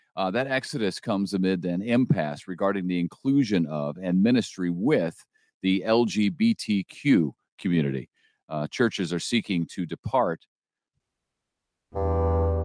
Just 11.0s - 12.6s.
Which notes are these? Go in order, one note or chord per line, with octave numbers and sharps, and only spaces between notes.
E2 G2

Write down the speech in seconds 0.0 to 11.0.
Uh, that exodus comes amid an impasse regarding the inclusion of and ministry with the LGBTQ community. Uh, churches are seeking to depart